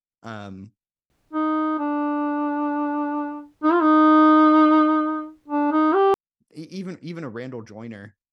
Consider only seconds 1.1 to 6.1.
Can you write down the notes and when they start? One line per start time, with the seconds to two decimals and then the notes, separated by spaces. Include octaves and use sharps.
1.33 D#4
1.79 D4
3.63 D#4
3.73 F4
3.81 D#4
5.48 D4
5.72 D#4
5.95 G4